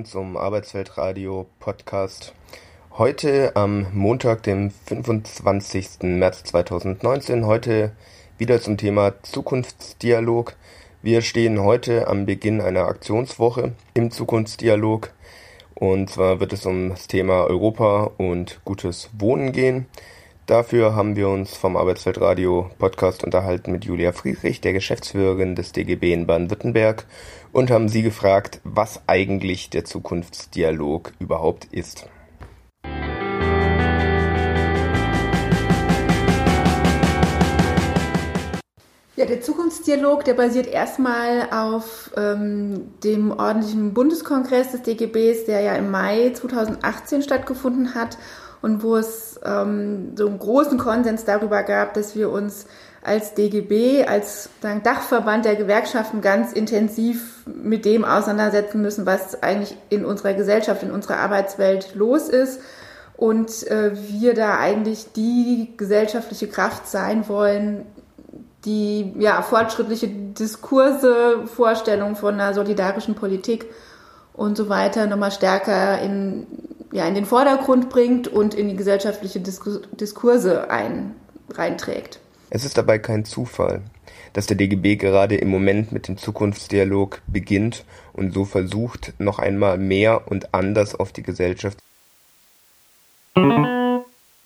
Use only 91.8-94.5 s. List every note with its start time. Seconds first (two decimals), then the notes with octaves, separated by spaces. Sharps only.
93.37 F#3
93.43 C#3
93.50 A#3
93.57 D3
93.64 B3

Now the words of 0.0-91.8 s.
zum Arbeitsweltradio Podcast. Heute am Montag, dem 25. März 2019, heute wieder zum Thema Zukunftsdialog. Wir stehen heute am Beginn einer Aktionswoche im Zukunftsdialog und zwar wird es um das Thema Europa und gutes Wohnen gehen. Dafür haben wir uns vom Arbeitsweltradio Podcast unterhalten mit Julia Friedrich, der Geschäftsführerin des DGB in Baden-Württemberg, und haben sie gefragt, was eigentlich der Zukunftsdialog überhaupt ist. Ja, der Zukunftsdialog, der basiert erstmal auf ähm, dem ordentlichen Bundeskongress des DGBs, der ja im Mai 2018 stattgefunden hat und wo es ähm, so einen großen Konsens darüber gab, dass wir uns als DGB, als Dachverband der Gewerkschaften ganz intensiv mit dem auseinandersetzen müssen, was eigentlich in unserer Gesellschaft, in unserer Arbeitswelt los ist. Und äh, wir da eigentlich die gesellschaftliche Kraft sein wollen, die ja, fortschrittliche Diskurse, Vorstellungen von einer solidarischen Politik und so weiter nochmal stärker in, ja, in den Vordergrund bringt und in die gesellschaftliche Diskurse ein, reinträgt. Es ist dabei kein Zufall, dass der DGB gerade im Moment mit dem Zukunftsdialog beginnt und so versucht, noch einmal mehr und anders auf die Gesellschaft